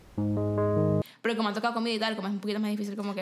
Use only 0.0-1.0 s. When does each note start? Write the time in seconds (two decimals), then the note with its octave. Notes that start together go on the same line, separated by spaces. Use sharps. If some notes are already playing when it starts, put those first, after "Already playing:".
0.18 G#2
0.37 G#3
0.57 G#3
0.77 D#3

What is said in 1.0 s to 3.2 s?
pero como han tocado comida y tal, como es un poquito más difícil, como que